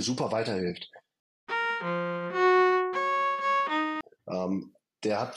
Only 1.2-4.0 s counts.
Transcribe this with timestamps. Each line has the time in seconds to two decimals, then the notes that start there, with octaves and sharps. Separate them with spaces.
1.49 A#4
1.84 F3
2.32 F#4
2.93 C#5
3.41 C#5
3.69 D#4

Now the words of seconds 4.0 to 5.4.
Ähm, der hat